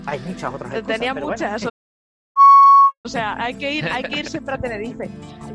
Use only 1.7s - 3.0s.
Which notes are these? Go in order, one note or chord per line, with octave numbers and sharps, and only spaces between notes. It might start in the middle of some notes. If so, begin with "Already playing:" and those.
C#6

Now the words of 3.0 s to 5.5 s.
o sea, hay que ir, hay que ir siempre a Tenerife.